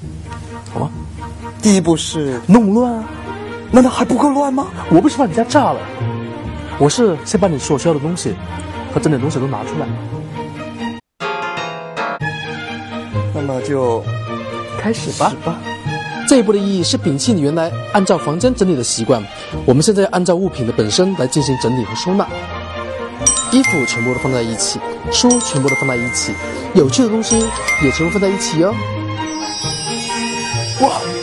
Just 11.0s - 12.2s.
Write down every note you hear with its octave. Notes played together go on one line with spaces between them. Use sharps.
F3 A#3 G4 G#4 C#5 F5
F4
E3 C5 A#5
E3 F#3 G3 A3 A#3 D#4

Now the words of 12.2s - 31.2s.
那么就开始吧。这一步的意义是摒弃你原来按照房间整理的习惯，我们现在要按照物品的本身来进行整理和收纳。衣服全部都放在一起，书全部都放在一起，有趣的东西也全部放在一起哦。哇，